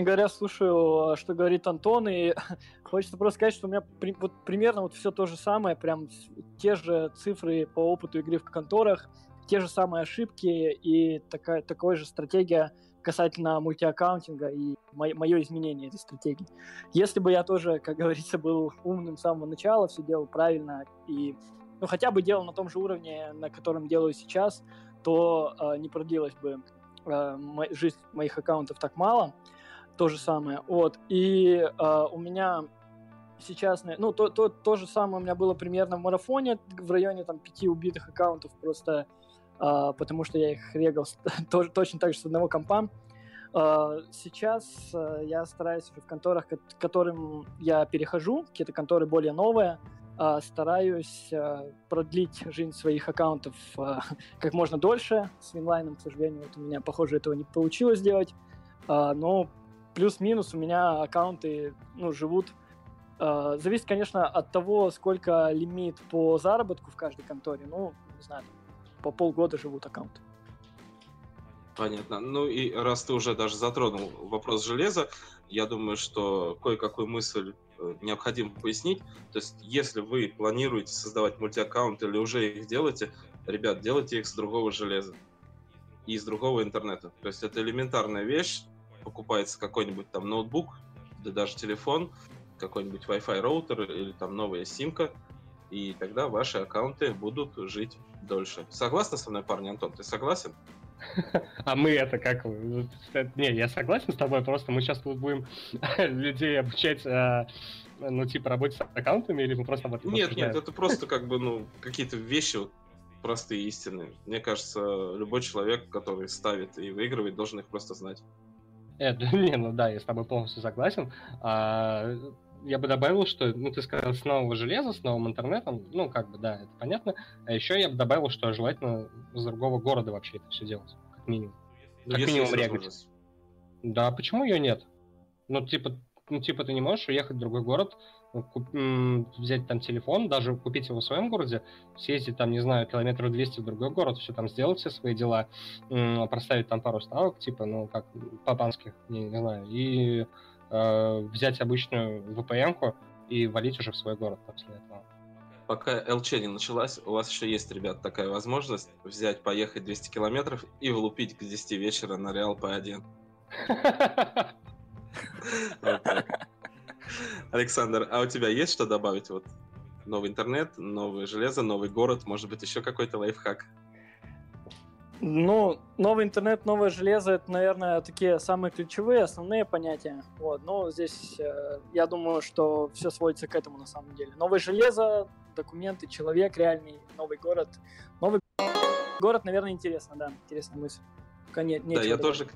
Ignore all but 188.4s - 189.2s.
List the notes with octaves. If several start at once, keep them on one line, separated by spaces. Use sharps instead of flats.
G3
F4
G#4
C#5